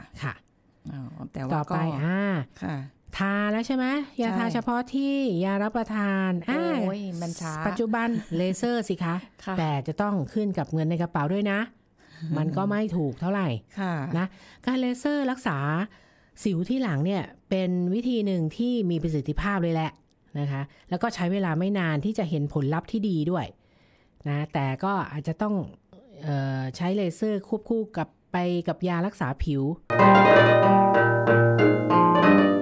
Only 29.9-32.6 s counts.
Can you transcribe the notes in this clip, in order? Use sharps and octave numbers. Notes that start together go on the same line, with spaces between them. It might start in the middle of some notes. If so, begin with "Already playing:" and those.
Already playing: A#2 D#5
G3 C5
F5
D#5
A#2
D5
D#5
G3
A#2
A#2
G#2 F5
F3
D5
G2 D#5
D5